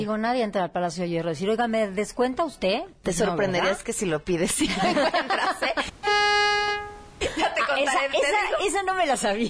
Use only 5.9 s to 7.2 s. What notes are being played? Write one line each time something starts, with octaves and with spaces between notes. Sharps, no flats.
G#4